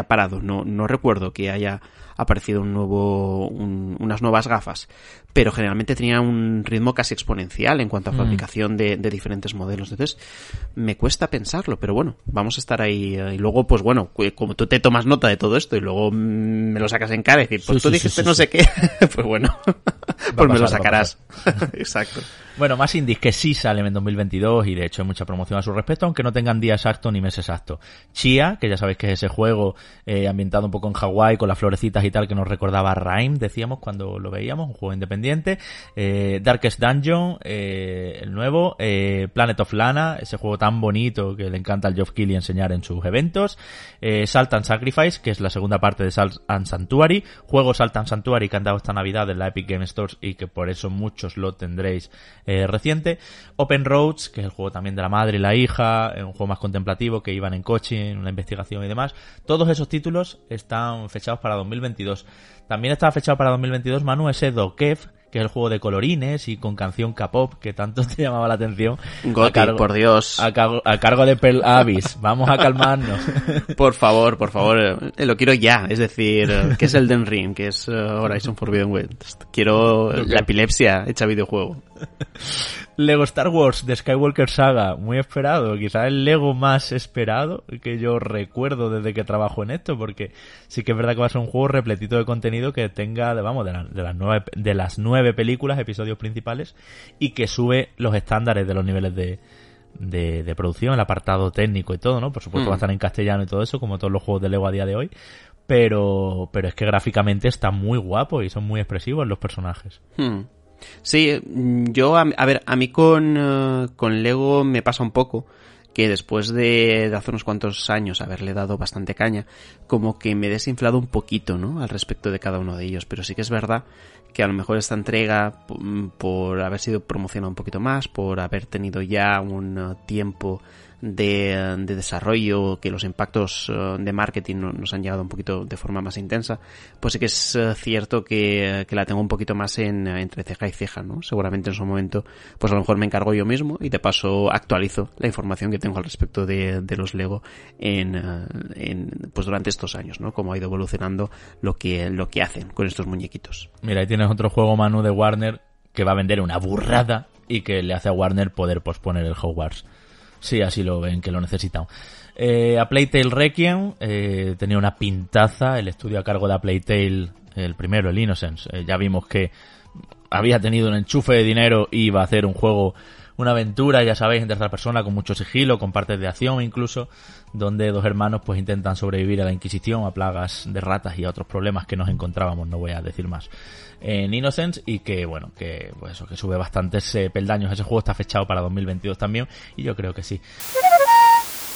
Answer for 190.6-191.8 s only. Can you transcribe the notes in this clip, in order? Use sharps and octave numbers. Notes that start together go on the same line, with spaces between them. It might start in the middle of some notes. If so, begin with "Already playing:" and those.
C5
F#5
F5
C#5
A#5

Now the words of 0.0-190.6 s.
ha parado. No, no recuerdo que haya aparecido un nuevo, un- unas nuevas gafas, pero generalmente tenía un ritmo casi exponencial en cuanto a Mm. fabricación de, de diferentes modelos. Entonces, me cuesta pensarlo, pero bueno, vamos a estar ahí. eh, Y luego, pues bueno, como tú te tomas nota de todo esto y luego mm, me lo sacas en cara y decir, pues Sí, tú sí, dijiste sí, no sé qué, pues bueno, pues me pasar, lo sacarás. Exacto. Bueno, más indies que sí salen en 2022 y de hecho hay mucha promoción a su respecto, aunque no tengan día exacto ni mes exacto. Chia, que ya sabéis que es ese juego eh, ambientado un poco en Hawái con las florecitas y tal que nos recordaba a decíamos cuando lo veíamos, un juego independiente. Eh, Darkest Dungeon, eh, el nuevo. Eh, Planet of Lana, ese juego tan bonito que le encanta al Geoff Keighley enseñar en sus eventos. Salt and Sacrifice, que es la segunda parte de Salt and Sanctuary. Juego Salt and Sanctuary que han dado esta Navidad en la Epic Game Stores y que por eso muchos lo tendréis eh, reciente. Open Roads, que es el juego también de la madre y la hija, un juego más contemplativo que iban en coche, en una investigación y demás. Todos esos títulos están fechados para 2022. También está fechado para 2022 Manu ese Dokev, que es el juego de colorines y con canción K-pop que tanto te llamaba la atención. Goti, A cargo- por Dios. A cargo, a cargo de Pearl Abyss. Vamos a calmarnos. Por favor, por favor, eh, lo quiero ya. Es decir, eh, que es el Den Ring, que es eh, Horizon Forbidden West. Quiero la epilepsia hecha videojuego. Lego Star Wars de Skywalker Saga, muy esperado, quizá el Lego más esperado que yo recuerdo desde que trabajo en esto, porque sí que es verdad que va a ser un juego repletito de contenido que tenga, de, vamos, de, la- de las nueve, de las nueve películas, episodios principales, y que sube los estándares de los niveles de, de, de producción, el apartado técnico y todo, ¿no? Por supuesto Mm. va a estar en castellano y todo eso, como todos los juegos de Lego a día de hoy, pero, pero es que gráficamente está muy guapo y son muy expresivos los personajes. Hmm. Sí, mm, yo, a, ver, a mí con, eh, con Lego me pasa un poco que después de, de hace unos cuantos años haberle dado bastante caña, como que me he desinflado un poquito, ¿no? Al respecto de cada uno de ellos. Pero sí que es verdad que a lo mejor esta entrega, mm, por haber sido promocionada un poquito más, por haber tenido ya un eh, tiempo de, de desarrollo, que los impactos eh, de marketing no- nos han llegado un poquito de forma más intensa, pues sí que es eh, cierto que, que la tengo un poquito más en, entre ceja y ceja, ¿no? Seguramente en su momento, pues a lo mejor me encargo yo mismo y de paso actualizo la información que tengo al respecto de, de los Lego en, eh, en, pues durante estos años, ¿no? Cómo ha ido evolucionando lo que, lo que hacen con estos muñequitos. Mira, ahí tienes otro juego Manu de Warner que va a vender una burrada y que le hace a Warner poder posponer el Hogwarts. Sí, así lo ven, que lo necesitan. Eh, a Playtale Requiem eh, tenía una pintaza, el estudio a cargo de a Playtale, el primero, el Innocence. Eh, ya vimos que había tenido un enchufe de dinero y iba a hacer un juego, una aventura, ya sabéis, en tercera persona, con mucho sigilo, con partes de acción incluso, donde dos hermanos pues intentan sobrevivir a la Inquisición, a plagas de ratas y a otros problemas que nos encontrábamos, no voy a decir más en Innocence y que bueno que pues eso que sube bastantes eh, peldaños ese juego está fechado para 2022 también y yo creo que sí.